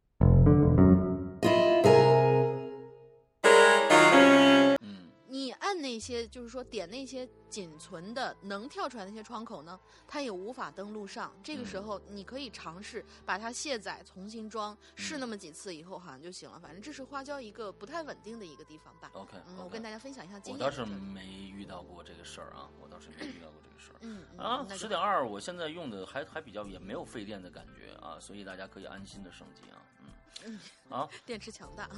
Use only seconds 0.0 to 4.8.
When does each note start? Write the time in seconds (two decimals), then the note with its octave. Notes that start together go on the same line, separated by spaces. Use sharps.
0.21 F1
0.46 D3
0.63 E1
0.78 F#2
1.43 E4 F4 D#5
1.84 C3 G#4 A#4 G#5
3.44 G3 G#3 E4 G#4 A#4 C#5
3.90 D#3 F#3 D#4 F4
4.12 C3 F3 G3 C#4